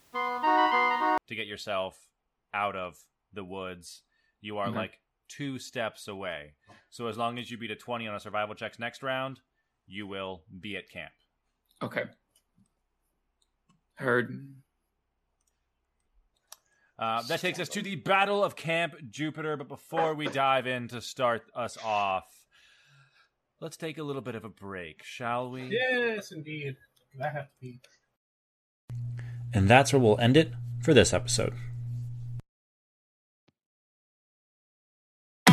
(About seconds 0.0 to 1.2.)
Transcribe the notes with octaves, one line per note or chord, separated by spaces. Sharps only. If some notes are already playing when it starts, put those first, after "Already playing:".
B3 C6
D#4 F#4 A#5
B5
B3 C6
A#5
D#4 F#4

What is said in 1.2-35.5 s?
to get yourself out of the woods. You are Okay. like two steps away. So as long as you beat a 20 on a survival checks next round, you will be at camp. Okay. Heard. Uh, that takes us to the Battle of Camp Jupiter. But before we dive in to start us off, let's take a little bit of a break, shall we? Yes, indeed. That have to be. And that's where we'll end it for this episode.